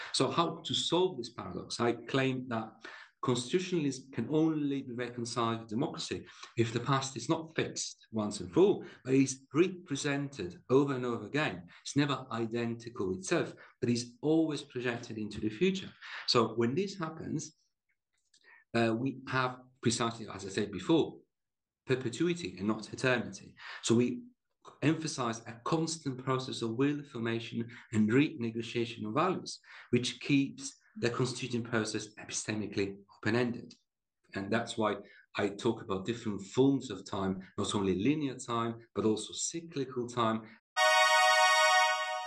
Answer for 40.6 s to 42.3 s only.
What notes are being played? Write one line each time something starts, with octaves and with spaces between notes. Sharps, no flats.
D#5 F#5 A#5 C#6 A#6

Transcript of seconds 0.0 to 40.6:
So, how to solve this paradox? I claim that constitutionalism can only be reconciled with democracy if the past is not fixed once and for all, but is represented over and over again. It's never identical itself, but is always projected into the future. So when this happens, uh, we have precisely, as I said before, perpetuity and not eternity. So we emphasize a constant process of will formation and renegotiation of values, which keeps the constituting process epistemically open-ended. And that's why I talk about different forms of time, not only linear time, but also cyclical time